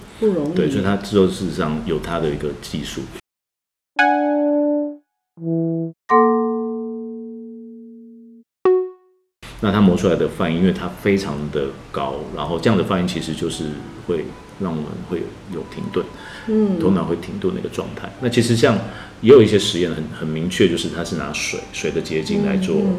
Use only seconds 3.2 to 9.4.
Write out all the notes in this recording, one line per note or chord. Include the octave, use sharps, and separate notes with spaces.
D4 F#5 G#5
E3
A#3 A4 F#5 C6 D6 A#6
F#4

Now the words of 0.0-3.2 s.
不不容易，对，所以它制作事实上有它的一个技术。